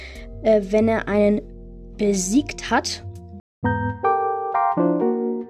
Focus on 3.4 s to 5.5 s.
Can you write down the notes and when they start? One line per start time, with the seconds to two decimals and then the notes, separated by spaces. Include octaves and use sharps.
3.63 E2 G#2 B3 A#5 G6
4.03 G4 A4 A#4 G5 D6
4.54 F5 G5 A#5 C6 D6
4.77 F3 D4 E4 F4 C5 D5
5.01 A#3 F#4 A#4